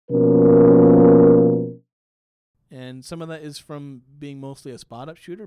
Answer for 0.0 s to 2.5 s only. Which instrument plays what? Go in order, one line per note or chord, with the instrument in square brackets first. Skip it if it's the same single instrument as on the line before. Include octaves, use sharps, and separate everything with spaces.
[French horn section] B2 F3 A#3 C#4 A#4